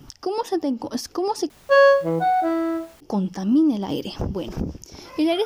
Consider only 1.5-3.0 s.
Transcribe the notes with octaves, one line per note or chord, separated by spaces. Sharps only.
C#5
E3
F#5
E4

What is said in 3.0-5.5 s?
contamina el aire? Bueno, el aire